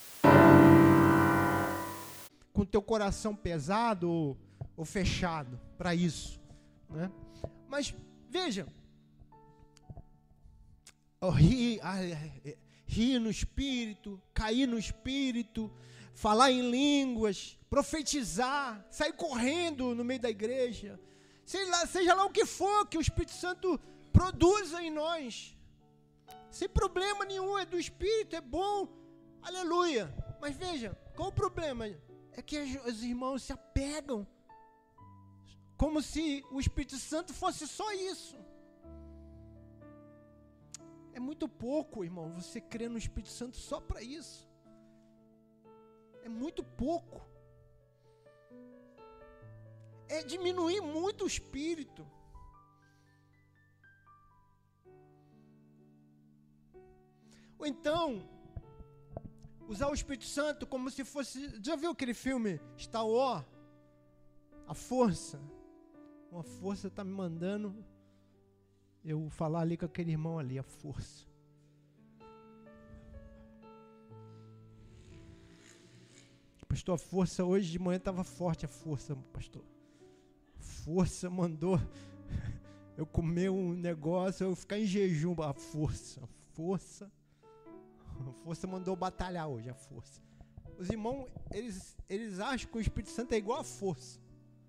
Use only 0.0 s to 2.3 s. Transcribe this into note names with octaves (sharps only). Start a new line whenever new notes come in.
F#1 G2 D4 E4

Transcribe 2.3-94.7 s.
com teu coração pesado ou, ou fechado para isso. Né? Mas veja, rir, rir no espírito, cair no espírito, falar em línguas, profetizar, sair correndo no meio da igreja, seja lá, seja lá o que for que o Espírito Santo produza em nós, sem problema nenhum, é do Espírito, é bom, aleluia. Mas veja, qual o problema? é que os irmãos se apegam, como se o Espírito Santo fosse só isso. É muito pouco, irmão, você crer no Espírito Santo só para isso. É muito pouco. É diminuir muito o espírito. Ou então, usar o Espírito Santo como se fosse. Já viu aquele filme Star Wars? A força. Uma força está me mandando eu falar ali com aquele irmão ali, a força. Pastor, a força hoje de manhã estava forte, a força, pastor. Força mandou eu comer um negócio, eu ficar em jejum, a força, força. A força mandou batalhar hoje, a força. Os irmãos, eles, eles acham que o Espírito Santo é igual a força